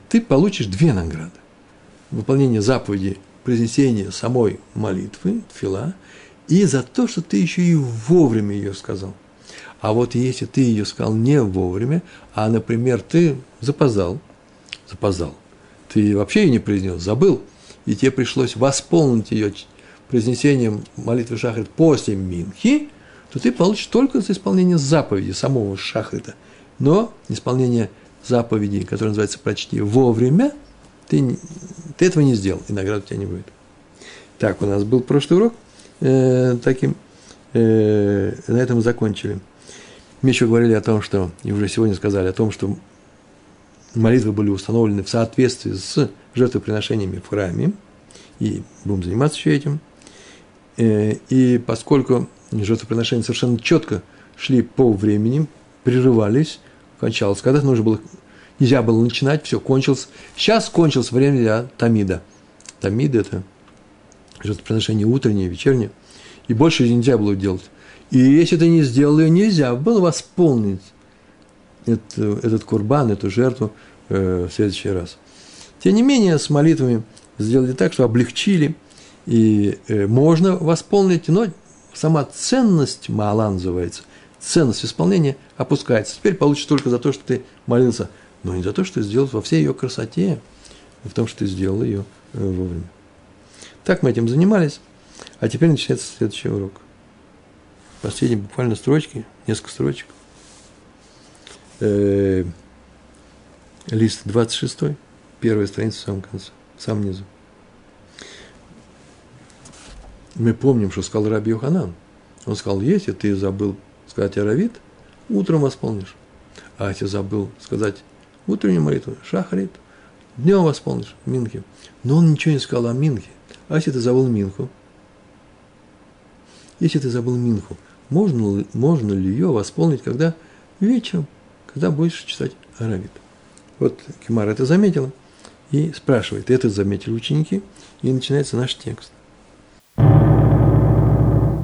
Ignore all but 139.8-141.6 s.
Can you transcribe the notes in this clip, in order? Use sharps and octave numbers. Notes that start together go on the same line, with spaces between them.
B1 A2 D3 D#3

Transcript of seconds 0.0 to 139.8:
ты получишь две награды выполнение заповеди произнесения самой молитвы, фила, и за то, что ты еще и вовремя ее сказал. А вот если ты ее сказал не вовремя, а, например, ты запоздал, запоздал, ты вообще ее не произнес, забыл, и тебе пришлось восполнить ее произнесением молитвы Шахрит после Минхи, то ты получишь только за исполнение заповеди самого Шахрита, но исполнение заповеди, которая называется «прочти вовремя», ты, ты этого не сделал, и награды у тебя не будет. Так, у нас был прошлый урок э, таким, э, на этом закончили. Мы еще говорили о том, что, и уже сегодня сказали о том, что молитвы были установлены в соответствии с жертвоприношениями в храме, и будем заниматься еще этим. Э, и поскольку жертвоприношения совершенно четко шли по времени, прерывались, кончалось. Когда-то нужно было, нельзя было начинать, все, кончилось. Сейчас кончилось время для Тамида. Тамид– это жертвоприношение утреннее, вечернее. И больше нельзя было делать. И если ты не сделал ее, нельзя было восполнить это, этот курбан, эту жертву э, в следующий раз. Тем не менее, с молитвами сделали так, что облегчили, и э, можно восполнить, но сама ценность Маала называется, ценность исполнения опускается. Теперь получишь только за то, что ты молился, но не за то, что ты сделал во всей ее красоте, а в том, что ты сделал ее э, вовремя. Так мы этим занимались, а теперь начинается следующий урок. Последние буквально строчки, несколько строчек. Э, лист 26, первая страница в самом конце, в самом низу мы помним, что сказал Раби Йоханан. Он сказал, если ты забыл сказать Аравит, утром восполнишь. А если забыл сказать утреннюю молитву, шахарит, днем восполнишь, минхи. Но он ничего не сказал о минхе. А если ты забыл минху? Если ты забыл минху, можно, можно ли ее восполнить, когда вечером, когда будешь читать Аравит? Вот Кимар это заметила и спрашивает, это заметили ученики, и начинается наш текст.